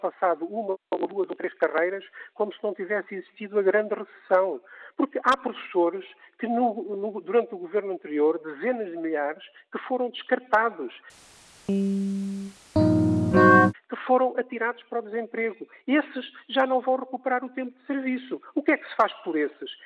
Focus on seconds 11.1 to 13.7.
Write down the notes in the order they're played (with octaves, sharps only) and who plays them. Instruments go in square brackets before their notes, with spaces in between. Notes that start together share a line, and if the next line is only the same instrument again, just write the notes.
[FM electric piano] G3
[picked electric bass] G2 A#2 F3 [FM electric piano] D#4
[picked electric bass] G#2 B2 G3 [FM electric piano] F#3 D#4 [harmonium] F#4 C5